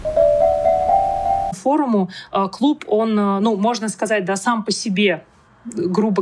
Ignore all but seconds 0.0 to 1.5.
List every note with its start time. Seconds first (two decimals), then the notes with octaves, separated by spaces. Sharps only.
0.05 D#5
0.16 D5 E5
0.41 E5 F#5
0.65 E5 F#5
0.80 F#5
0.89 F5 G5
1.25 F5 G5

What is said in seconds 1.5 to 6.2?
форуму э, клуб, он, э, ну, можно сказать, да, сам по себе грубо